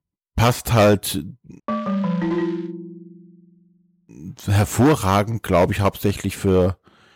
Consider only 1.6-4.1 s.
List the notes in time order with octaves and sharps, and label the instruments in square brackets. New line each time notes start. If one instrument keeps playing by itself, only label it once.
[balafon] A3
G3
F3
E4
F4
E4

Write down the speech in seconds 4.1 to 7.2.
hervorragend, glaube ich, hauptsächlich für